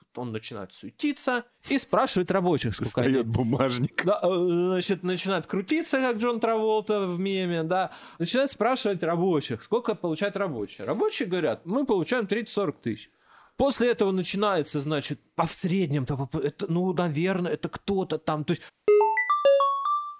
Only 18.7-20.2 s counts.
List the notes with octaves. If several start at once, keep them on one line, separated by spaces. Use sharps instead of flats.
G#4
A5
B6
D6
C#5
C#6
D6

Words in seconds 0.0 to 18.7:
Он начинает суетиться и спрашивает рабочих, сколько они Достает бумажник. да, э, значит, начинает крутиться, как Джон Траволта в меме, да, начинает спрашивать рабочих, сколько получают рабочие. Рабочие говорят, мы получаем 30-40 тысяч. После этого начинается, значит, по в среднем, это, ну, наверное, это кто-то там, то есть